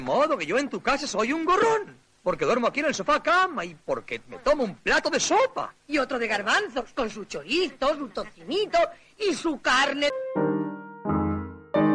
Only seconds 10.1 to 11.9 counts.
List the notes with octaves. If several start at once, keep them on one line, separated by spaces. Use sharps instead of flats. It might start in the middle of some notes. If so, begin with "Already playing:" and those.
Already playing: C5
D#3 G3 D4 A#4
F2 D#3 G#3
D#3 G#3 D#4 D5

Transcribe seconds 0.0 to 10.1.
modo que yo en tu casa soy un gorrón. porque duermo aquí en el sofá cama y porque me tomo un plato de sopa. Y otro de garbanzos, con su chorizo, su tocinito y su carne